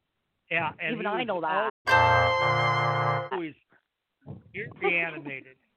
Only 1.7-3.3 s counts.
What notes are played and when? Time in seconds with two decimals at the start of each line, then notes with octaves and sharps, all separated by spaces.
1.87 F2 A#2 C5 A5 C6 G6
2.39 A#2 D3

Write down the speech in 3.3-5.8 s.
always weirdly animated.